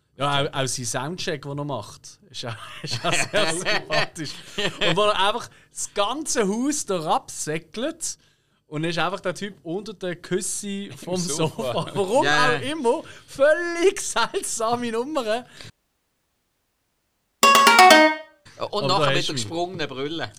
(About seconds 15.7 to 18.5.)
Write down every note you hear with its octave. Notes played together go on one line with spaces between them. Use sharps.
C#5
C#5
A#4
F#4
D#4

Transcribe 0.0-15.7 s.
Ja, auch, auch sein Soundcheck, den er macht, ist auch, ist auch sehr sympathisch. Und wo er einfach das ganze Haus da absäckelt und ist einfach der Typ unter der Küsse vom Sofa. Sofa. Warum Ja. auch immer. Völlig seltsame Nummern.